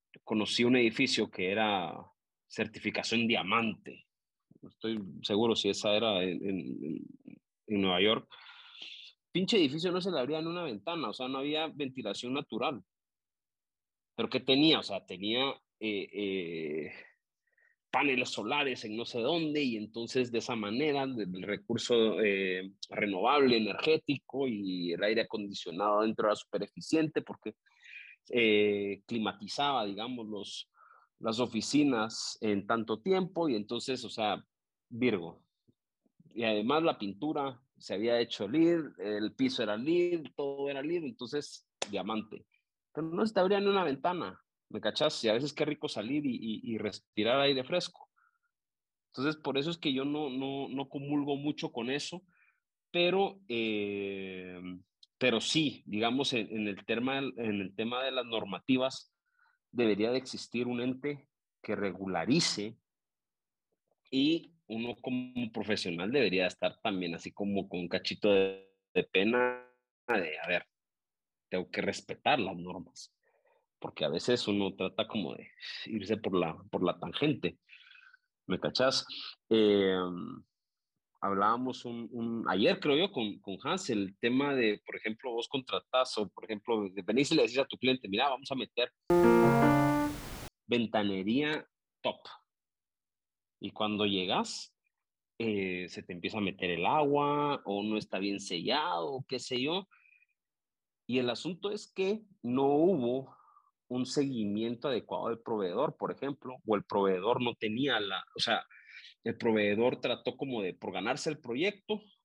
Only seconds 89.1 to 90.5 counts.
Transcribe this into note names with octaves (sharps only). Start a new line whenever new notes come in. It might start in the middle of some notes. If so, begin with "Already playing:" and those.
Already playing: F3
A#3
C#3
D4